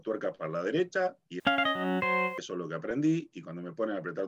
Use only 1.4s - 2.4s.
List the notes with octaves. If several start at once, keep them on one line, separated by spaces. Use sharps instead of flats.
C#4 F5
F5
D#5
F#3
F#3 C5